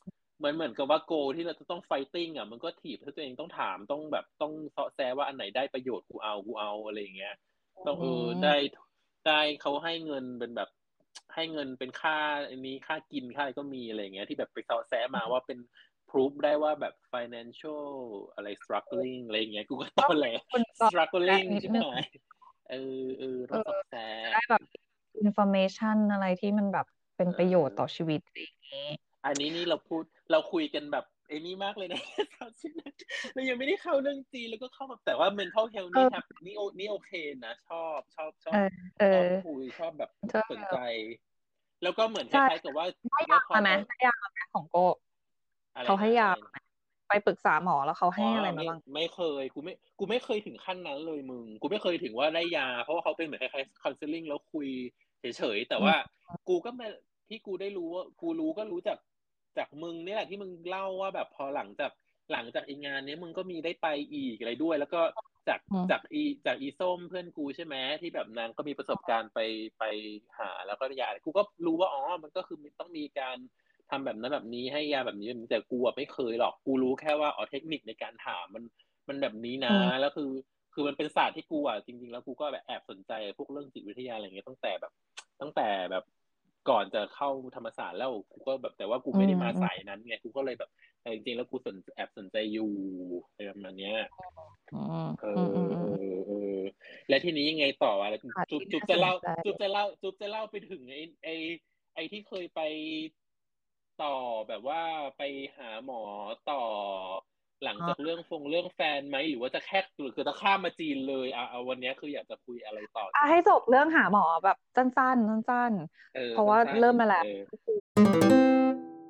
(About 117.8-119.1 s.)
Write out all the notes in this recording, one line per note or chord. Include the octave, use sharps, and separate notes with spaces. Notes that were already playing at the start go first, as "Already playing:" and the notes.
G#3
G3
E3
G3
C4